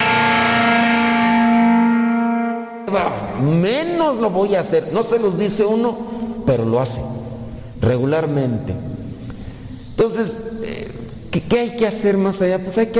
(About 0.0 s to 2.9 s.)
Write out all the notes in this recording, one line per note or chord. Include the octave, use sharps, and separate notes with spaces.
A#3 A4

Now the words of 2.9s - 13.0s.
va, menos lo voy a hacer. No se los dice uno, pero lo hace regularmente. Entonces, ¿Qué, hay que hacer más allá? Pues hay que